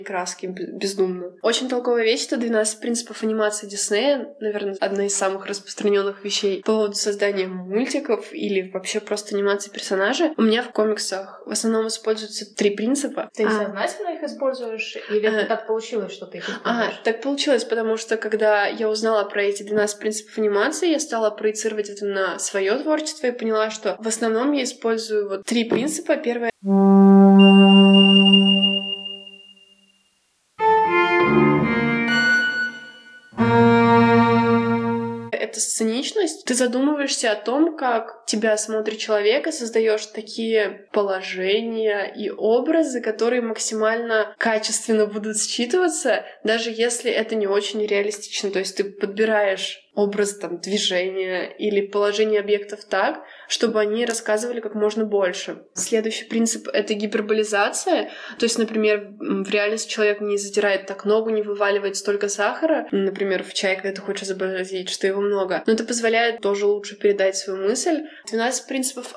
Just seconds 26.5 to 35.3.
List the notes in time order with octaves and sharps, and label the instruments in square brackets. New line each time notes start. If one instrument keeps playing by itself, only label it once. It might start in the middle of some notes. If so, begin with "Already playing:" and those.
[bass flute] G3
[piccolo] F7
[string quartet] A4
F4
D2
A#3
F#6
[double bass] A#2 A#3